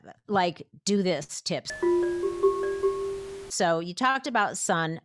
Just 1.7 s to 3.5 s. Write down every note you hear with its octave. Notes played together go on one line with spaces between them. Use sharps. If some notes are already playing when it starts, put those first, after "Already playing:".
Already playing: D#5
F4
D5
G4
G4
D5
G4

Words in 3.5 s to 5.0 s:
So you talked about sun.